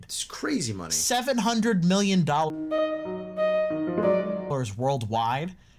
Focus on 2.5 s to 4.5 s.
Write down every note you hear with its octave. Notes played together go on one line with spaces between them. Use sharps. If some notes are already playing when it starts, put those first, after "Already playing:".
Already playing: D#3
D#5
F#3
D#5
D#3
F3
G#3
F#3 D5